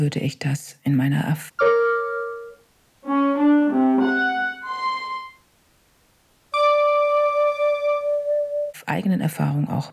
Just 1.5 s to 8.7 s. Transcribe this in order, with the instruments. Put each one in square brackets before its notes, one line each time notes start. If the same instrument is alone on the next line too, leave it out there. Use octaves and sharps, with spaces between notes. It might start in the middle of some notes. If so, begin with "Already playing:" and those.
[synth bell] A#4 C#5 D6 F6
[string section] C#4
D4
C3
F#5
C6
[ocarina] D5 [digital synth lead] D6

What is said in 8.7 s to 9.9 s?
eigenen Erfahrung auch